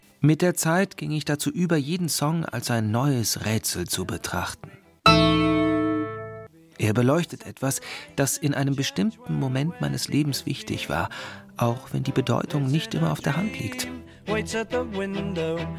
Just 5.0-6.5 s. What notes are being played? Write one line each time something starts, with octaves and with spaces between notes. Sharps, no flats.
C#2 A2 E3 A3 D#4 E6